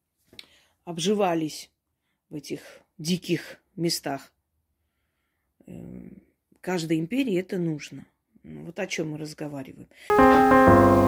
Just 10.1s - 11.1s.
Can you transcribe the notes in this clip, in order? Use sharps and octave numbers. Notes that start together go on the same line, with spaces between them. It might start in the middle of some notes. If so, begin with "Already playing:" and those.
Already playing: G#4
C4
C4
C4
G1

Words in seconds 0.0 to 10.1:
обживались в этих диких местах. Эм, каждой империи это нужно. Ну, вот о чем мы разговариваем.